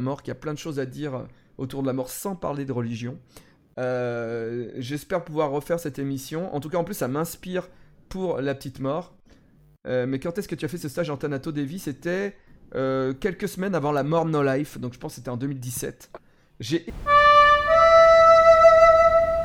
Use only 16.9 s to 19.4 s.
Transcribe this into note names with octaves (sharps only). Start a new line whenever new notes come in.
D5
E5